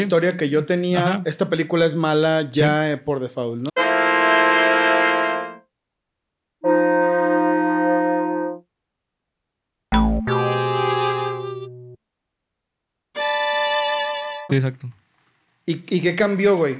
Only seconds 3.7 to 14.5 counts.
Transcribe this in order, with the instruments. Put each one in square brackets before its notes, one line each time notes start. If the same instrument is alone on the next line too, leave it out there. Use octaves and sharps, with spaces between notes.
[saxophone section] F3 A3 A#3 E4 C5
[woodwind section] F3 D#4
[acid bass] A1 [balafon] A3 B5
[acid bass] B2 [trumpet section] C4 G#4 [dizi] G4
[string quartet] D5 A5 B5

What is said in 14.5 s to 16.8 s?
Sí, exacto. ¿Y, ¿Y qué cambió, güey?